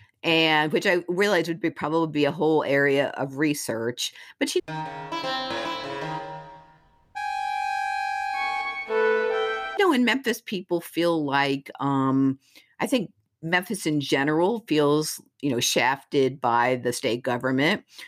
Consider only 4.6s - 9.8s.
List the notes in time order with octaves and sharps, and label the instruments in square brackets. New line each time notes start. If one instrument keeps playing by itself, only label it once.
[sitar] D#3
C#3
E4
C4
A2
E4
C#3
D#3
[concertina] G5 G#5
[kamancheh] C#6
[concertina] A3 [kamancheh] A4 B4
[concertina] E5 [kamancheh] G5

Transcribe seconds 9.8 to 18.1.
know in memphis people feel like um i think memphis in general feels you know shafted by the state government